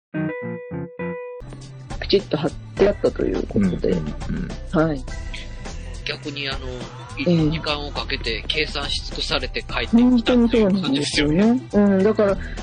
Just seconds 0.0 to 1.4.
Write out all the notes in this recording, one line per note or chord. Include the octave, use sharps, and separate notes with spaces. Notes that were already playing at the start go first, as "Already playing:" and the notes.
F#2 D#3 F#3 D#4
B4
A#2 F3
F2 C#3 F3
F2 F3 B4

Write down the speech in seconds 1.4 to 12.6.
きちっと貼ってあったというこうん。とで、うんうんはい。逆にあの、ええ時間をかけて計算し尽くされて帰って本きた当にそうっていう感なんでよじですすよね。ね。うん、だから、